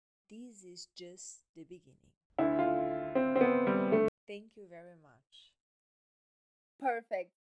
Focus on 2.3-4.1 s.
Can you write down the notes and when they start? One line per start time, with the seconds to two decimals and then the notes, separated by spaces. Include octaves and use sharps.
2.39 D2 D3 E4
2.59 F4
3.15 C4
3.36 C4
3.41 B3
3.67 G3
3.92 D3 A3